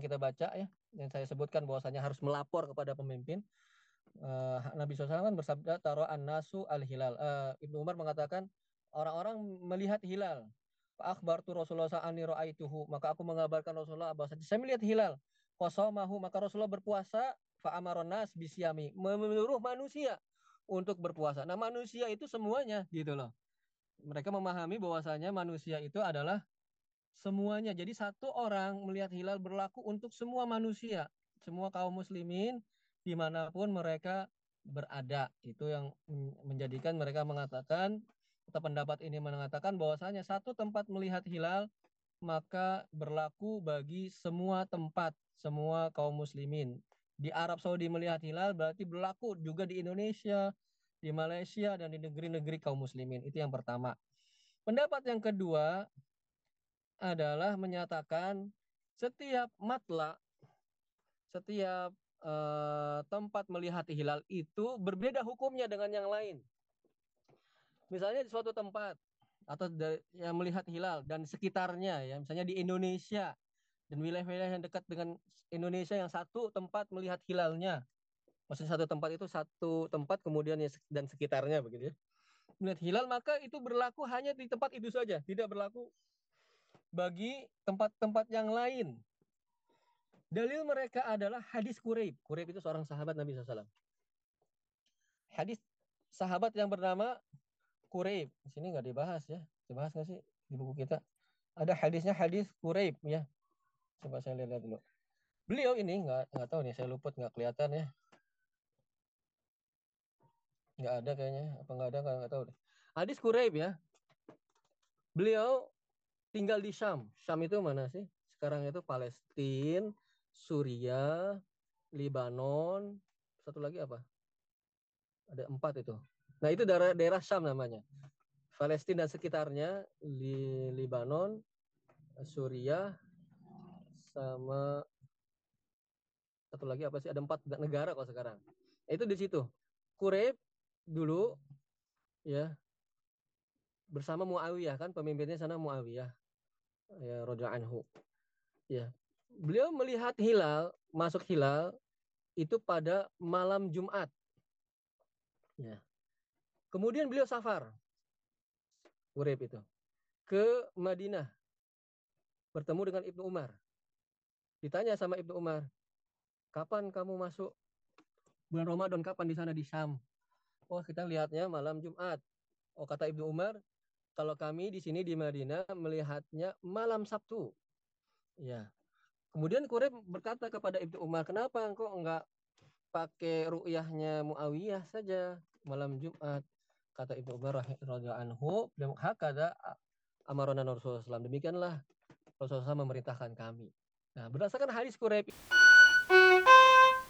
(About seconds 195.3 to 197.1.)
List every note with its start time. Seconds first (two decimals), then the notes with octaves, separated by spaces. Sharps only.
195.53 F#6
196.11 F#4
196.47 C5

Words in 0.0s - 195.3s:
kita baca ya, yang saya sebutkan bahwasanya harus melapor kepada pemimpin. Uh, Nabi SAW kan bersabda taro an-nasu al-hilal. Uh, Ibnu Umar mengatakan orang-orang melihat hilal. Akbar tu Rasulullah sa'ani ra'aituhu. Maka aku mengabarkan Rasulullah bahwa saya melihat hilal. Qasamahu maka Rasulullah berpuasa fa'amaron nas bisyami. Menyuruh manusia untuk berpuasa. Nah, manusia itu semuanya gitu loh. Mereka memahami bahwasanya manusia itu adalah semuanya. Jadi satu orang melihat hilal berlaku untuk semua manusia, semua kaum muslimin di mana pun mereka berada. Itu yang menjadikan mereka mengatakan atau pendapat ini mengatakan bahwasanya satu tempat melihat hilal maka berlaku bagi semua tempat, semua kaum muslimin. Di Arab Saudi melihat hilal berarti berlaku juga di Indonesia, di Malaysia dan di negeri-negeri kaum muslimin. Itu yang pertama. Pendapat yang kedua, adalah menyatakan setiap matla, setiap uh, tempat melihat hilal itu berbeda hukumnya dengan yang lain. Misalnya di suatu tempat atau yang melihat hilal dan sekitarnya ya, misalnya di Indonesia dan wilayah-wilayah yang dekat dengan Indonesia yang satu tempat melihat hilalnya. Maksudnya satu tempat itu satu tempat kemudian dan sekitarnya begitu ya. Melihat hilal maka itu berlaku hanya di tempat itu saja, tidak berlaku bagi tempat-tempat yang lain. Dalil mereka adalah hadis Quraib. Quraib itu seorang sahabat Nabi SAW. Hadis sahabat yang bernama Quraib. Di sini nggak dibahas ya. Dibahas nggak sih di buku kita? Ada hadisnya hadis Quraib ya. Coba saya lihat dulu. Beliau ini nggak nggak tahu nih, saya luput nggak kelihatan ya. Nggak ada kayaknya. Apa nggak ada nggak tahu deh. Hadis Quraib ya. Beliau tinggal di Syam. Syam itu mana sih? Sekarang itu Palestina, Suriah, Libanon, satu lagi apa? Ada empat itu. Nah itu daerah daerah Syam namanya. Palestina dan sekitarnya, di Libanon, Suriah, sama satu lagi apa sih? Ada empat negara kok sekarang. Nah, itu di situ. Kureb dulu ya bersama Muawiyah kan pemimpinnya sana Muawiyah ya Roda anhu ya beliau melihat hilal masuk hilal itu pada malam Jumat ya kemudian beliau safar Urep itu ke Madinah bertemu dengan Ibnu Umar. Ditanya sama Ibnu Umar, kapan kamu masuk bulan Ramadan? Kapan di sana di Syam? Oh kita lihatnya malam Jumat. Oh kata Ibnu Umar, kalau kami di sini di Madinah melihatnya malam Sabtu. Ya. Kemudian Quraib berkata kepada Ibnu Umar, kenapa engkau enggak pakai ru'yahnya Muawiyah saja malam Jumat? Kata Ibnu Umar radhiyallahu anhu, hakada amarona Rasulullah SAW. Demikianlah Rasulullah SAW memerintahkan kami. Nah, berdasarkan hadis Quraib